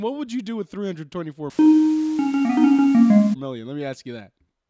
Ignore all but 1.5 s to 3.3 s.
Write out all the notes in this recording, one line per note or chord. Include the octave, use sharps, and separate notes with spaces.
D#4
C#4
C#4
A#3
B3
D#4
C#4
C#4
A#3
G#3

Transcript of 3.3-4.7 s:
million? Let me ask you that.